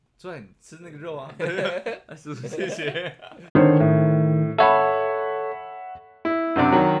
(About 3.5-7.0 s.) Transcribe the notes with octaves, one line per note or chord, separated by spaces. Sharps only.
D3 D#3 C5 C#5
A2
A4 C#5 E5 F#5 B5
E4
F#2 C3 D4 D5
D#3 F#3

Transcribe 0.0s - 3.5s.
出来吃那个肉啊，啊叔叔谢谢，